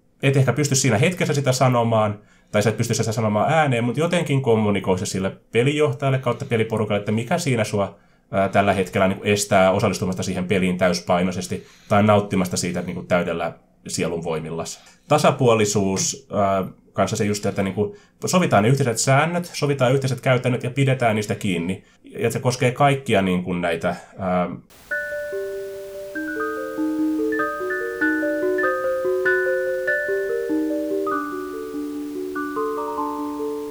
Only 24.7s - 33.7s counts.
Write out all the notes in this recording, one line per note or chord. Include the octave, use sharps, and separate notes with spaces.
D5 F#6 A6
D5
G4
G4
D5
D5
D#4 G6
F#6
A4 D#6 G6
C5
D#4
D#4
A4
A6
D5 D#6 G6
F#4
F#6 A6
A#4
D#4 F#6 A6
D5
F#4
A6
C5 D#6 G6
C5
F#4
F#4 F#6 A6
C5
C5
D5 F#6 A6
G4
A#4
D#4
D5
G4
D#6
D4 D6 F#6
F#4
A4
D4
D4
F#4
D4 D6 F#6
A4 C6 D#6
D5 A#5 D6
A#5
D4 A5 C6
D4
A4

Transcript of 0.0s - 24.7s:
et ehkä pysty siinä hetkessä sitä sanomaan, tai sä et pysty sitä sanomaan ääneen, mutta jotenkin kommunikoi se sille pelijohtajalle kautta peliporukalle, että mikä siinä sua ää, tällä hetkellä niin estää osallistumasta siihen peliin täyspainoisesti tai nauttimasta siitä niin kuin täydellä sielun voimillas. Tasapuolisuus ää, kanssa se just, että niin kuin sovitaan ne yhteiset säännöt, sovitaan yhteiset käytännöt ja pidetään niistä kiinni. Ja se koskee kaikkia niin kuin näitä ää,